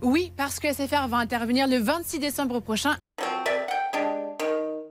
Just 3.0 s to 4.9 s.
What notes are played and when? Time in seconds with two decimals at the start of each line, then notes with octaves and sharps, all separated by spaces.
3.18 F3 F#3 C4
3.46 C3 D5 E5
3.68 F#5 G5
3.93 G#3 D4 G4
4.39 D#3